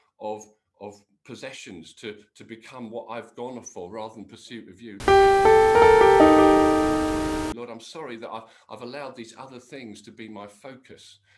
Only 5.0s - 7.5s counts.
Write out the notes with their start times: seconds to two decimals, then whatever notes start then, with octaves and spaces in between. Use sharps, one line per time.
5.08 G4
5.45 A4
5.75 A#4
5.82 A4
6.01 G4
6.20 D#4
6.38 G4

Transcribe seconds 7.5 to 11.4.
Lord, I'm sorry that I've, I've allowed these other things to be my focus.